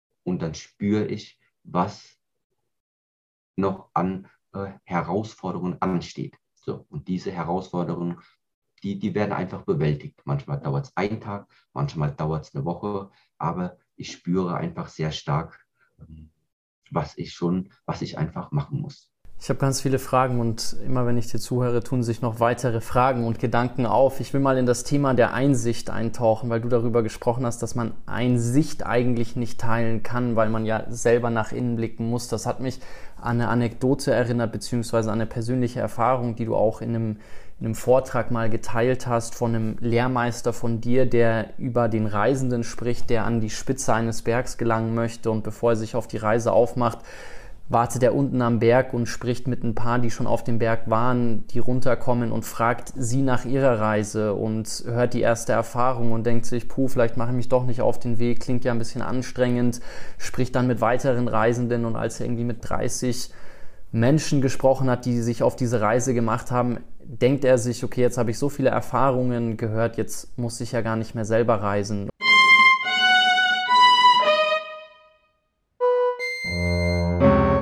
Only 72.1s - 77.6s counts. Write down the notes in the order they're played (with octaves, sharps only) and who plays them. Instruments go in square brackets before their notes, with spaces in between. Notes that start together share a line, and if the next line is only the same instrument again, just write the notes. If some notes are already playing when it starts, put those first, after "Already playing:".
[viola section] C6
F#5
B5
D#5
[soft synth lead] B4
C7
[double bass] F2
[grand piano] C#2 C3 [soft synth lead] C#5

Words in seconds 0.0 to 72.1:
und dann spüre ich, was noch an äh, Herausforderungen ansteht. So, und diese Herausforderungen, die, die werden einfach bewältigt. Manchmal dauert es einen Tag, manchmal dauert es eine Woche, aber ich spüre einfach sehr stark, ähm, was ich schon, was ich einfach machen muss. Ich habe ganz viele Fragen und immer wenn ich dir zuhöre, tun sich noch weitere Fragen und Gedanken auf. Ich will mal in das Thema der Einsicht eintauchen, weil du darüber gesprochen hast, dass man Einsicht eigentlich nicht teilen kann, weil man ja selber nach innen blicken muss. Das hat mich an eine Anekdote erinnert, beziehungsweise an eine persönliche Erfahrung, die du auch in einem, in einem Vortrag mal geteilt hast von einem Lehrmeister von dir, der über den Reisenden spricht, der an die Spitze eines Bergs gelangen möchte. Und bevor er sich auf die Reise aufmacht, wartet er unten am Berg und spricht mit ein paar, die schon auf dem Berg waren, die runterkommen und fragt sie nach ihrer Reise und hört die erste Erfahrung und denkt sich, puh, vielleicht mache ich mich doch nicht auf den Weg, klingt ja ein bisschen anstrengend, spricht dann mit weiteren Reisenden und als er irgendwie mit 30 Menschen gesprochen hat, die sich auf diese Reise gemacht haben, denkt er sich, okay, jetzt habe ich so viele Erfahrungen gehört, jetzt muss ich ja gar nicht mehr selber reisen